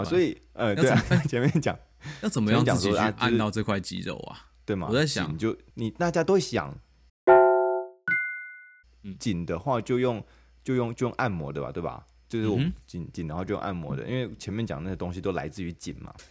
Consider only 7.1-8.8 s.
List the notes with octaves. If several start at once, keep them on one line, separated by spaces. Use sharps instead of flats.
F#4 C5 E5 G5 A5 F6
F#6 C7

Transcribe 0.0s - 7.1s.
所以呃，对，啊 前面讲要怎么样自己去按到这块肌肉啊？对吗？我在想，就你大家都想